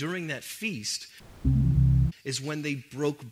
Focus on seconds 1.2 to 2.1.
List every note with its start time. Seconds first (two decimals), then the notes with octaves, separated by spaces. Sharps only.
1.44 C2 C3 C4
1.55 A3
1.64 E3
1.74 C2 C3 E3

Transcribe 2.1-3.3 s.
is when they broke